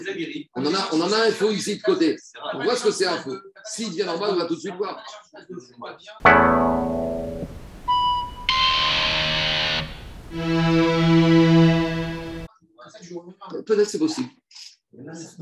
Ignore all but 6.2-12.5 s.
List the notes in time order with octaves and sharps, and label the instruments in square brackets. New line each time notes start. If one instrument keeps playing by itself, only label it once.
[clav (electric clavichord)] E2 A3 B3 C#4 E4 F#5
[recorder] B5
[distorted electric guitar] D#2 C6
[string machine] E3 E4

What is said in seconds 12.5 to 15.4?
Peut-être c'est possible.